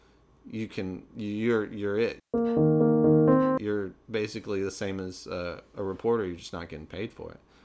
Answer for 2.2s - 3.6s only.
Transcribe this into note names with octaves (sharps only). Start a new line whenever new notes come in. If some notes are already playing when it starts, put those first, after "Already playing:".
A#3
D#3
A#3
D#3
C4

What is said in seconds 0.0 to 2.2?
you can you're you're it.